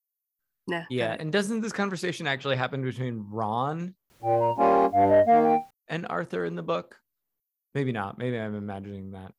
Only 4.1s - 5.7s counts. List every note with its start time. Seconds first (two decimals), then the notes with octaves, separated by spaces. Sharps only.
4.22 A#2 G5
4.40 A#5
4.58 G3 A#3 C#4 F4 G#5
4.92 G2 F5
5.09 D#5
5.27 D#3 A#3 F5
5.45 G5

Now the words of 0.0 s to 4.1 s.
Nah. yeah. And doesn't this conversation actually happen between Ron